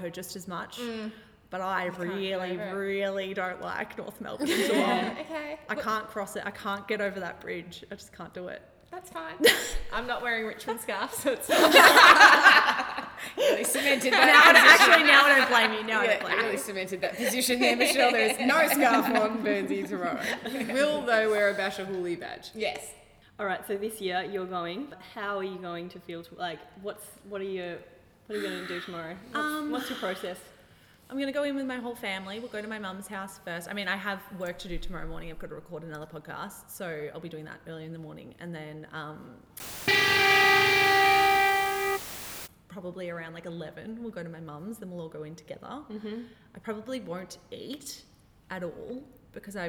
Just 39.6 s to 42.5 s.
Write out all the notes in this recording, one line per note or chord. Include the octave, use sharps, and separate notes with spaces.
G4 G#4